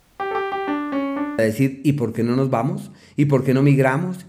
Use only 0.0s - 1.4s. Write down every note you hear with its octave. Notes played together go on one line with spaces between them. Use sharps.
G4
A4
G4
G4
D4
C#4
D4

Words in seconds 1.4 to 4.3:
decir, ¿y por qué no nos vamos? ¿Y por qué no migramos?